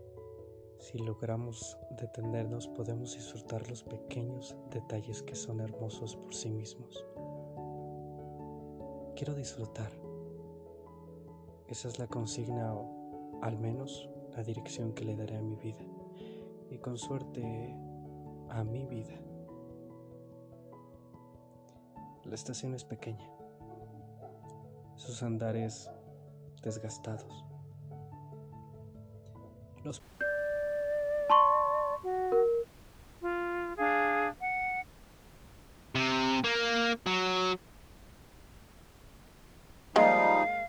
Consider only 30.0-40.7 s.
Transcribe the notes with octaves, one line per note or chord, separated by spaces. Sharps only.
D5 G6
A5 C6 C#6
F#4
A#4
F4
D4 G#4 F5
F#5
C3
A#3
F#3
F3 G3 G#3 A#3 D#4 F5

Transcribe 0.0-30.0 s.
Si logramos detenernos podemos disfrutar los pequeños detalles que son hermosos por sí mismos. Quiero disfrutar. Esa es la consigna o al menos la dirección que le daré a mi vida y con suerte a mi vida. La estación es pequeña, sus andares desgastados los